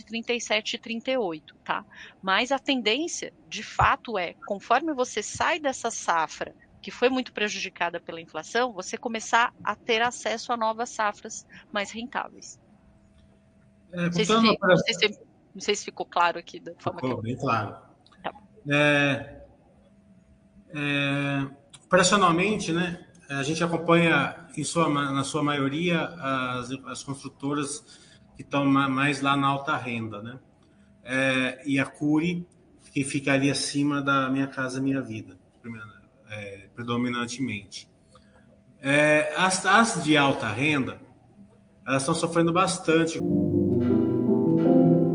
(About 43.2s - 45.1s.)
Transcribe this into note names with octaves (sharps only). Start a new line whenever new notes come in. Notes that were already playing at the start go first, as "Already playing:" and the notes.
Already playing: G1 G2 F3
G1
G2 F3
B2
A3 E4 G4
B2
A3 E4 G4
E3
G3 C4 F4
E3